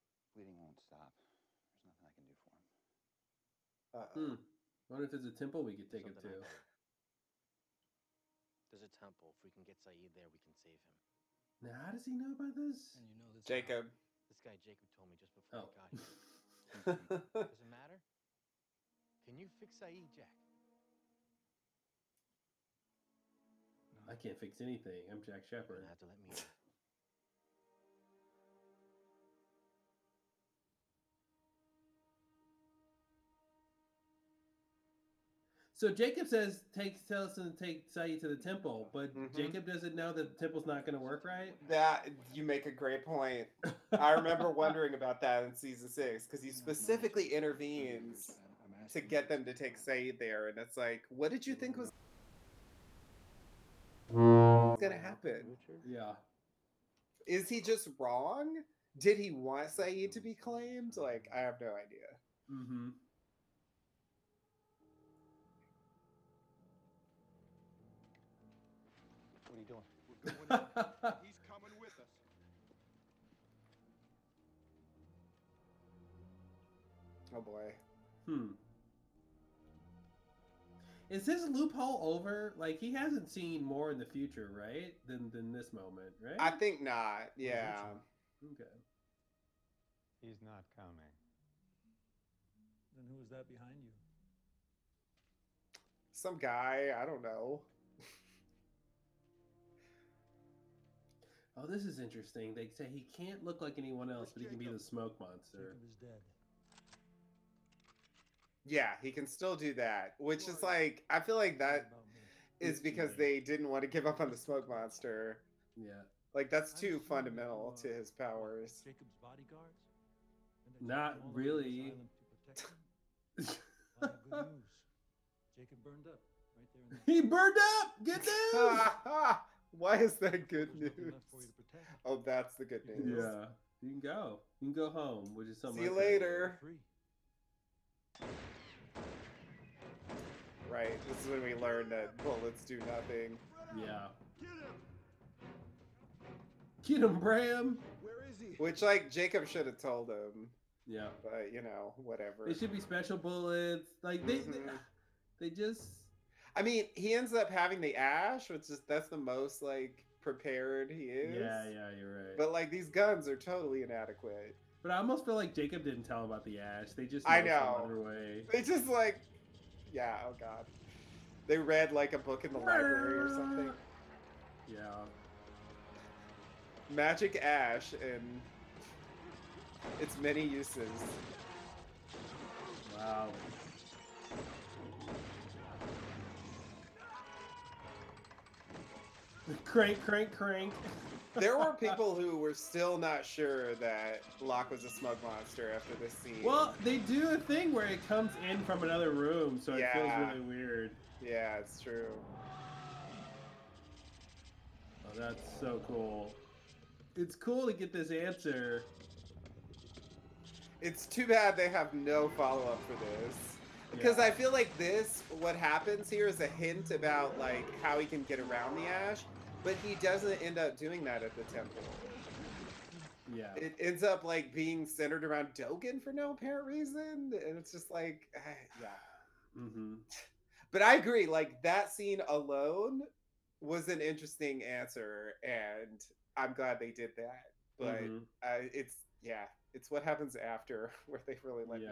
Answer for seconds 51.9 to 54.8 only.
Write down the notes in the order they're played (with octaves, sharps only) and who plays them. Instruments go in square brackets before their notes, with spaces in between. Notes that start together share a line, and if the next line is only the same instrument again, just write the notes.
[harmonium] A#2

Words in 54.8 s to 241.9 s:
going to happen? Yeah. Is he just wrong? Did he want Sayid to be claimed? Like, I have no idea. Mm-hmm. What are you doing? We're going in. He's coming with us. Oh boy. Hmm. Is his loophole over? Like he hasn't seen more in the future, right? Than than this moment, right? I think not. Yeah. Okay. He's not coming. Then who is that behind you? Some guy, I don't know. Oh, this is interesting. They say he can't look like anyone else, but he can be the smoke monster. Jacob is dead. Yeah, he can still do that, which is like I feel like that About me. is It's because they didn't want to give up on the smoke monster. Yeah. Like that's too fundamental to uh, his powers. Jacob's bodyguards? And they took Not him all the way to the really. asylum to protect him? Well, good news. Jacob burned up right there he burned up. Good news. Why is that good There news? left for you to protect. Oh, that's the good news. yeah. You can go. You can go home, which is something. See you later. Right. This is when we learn that bullets do nothing. Yeah. Get him! Get him, Bram. Where is he? Which like Jacob should have told him, Yeah. but you know, whatever. They should be special bullets. Like they, Mhm. they, they just. I mean, he ends up having the ash, which is that's the most like prepared he is. Yeah, yeah, you're right. But like these guns are totally inadequate. But I almost feel like Jacob didn't tell him about the ash. They just I know. other way. They just like, yeah, oh god. They read like a book in the library or something. Yeah. Magic ash and its many uses. Wow. Crank, crank, crank. There were people who were still not sure that Locke was a smoke monster after this scene. Well, they do a thing where it comes in from another room, so it feels really weird. yeah, it's true. Oh, that's so cool. It's cool to get this answer. It's too bad they have no follow up for this. Because Yeah. I feel like this, what happens here is a hint about like how he can get around the ash, but he doesn't end up doing that at the temple. Yeah. It ends up like being centered around Dogen for no apparent reason, and it's just like, yeah. Mm-hmm. But I agree, like that scene alone was an interesting answer, and I'm glad they did that. But Mhm. uh, it's yeah, it's what happens after where they really let Yeah.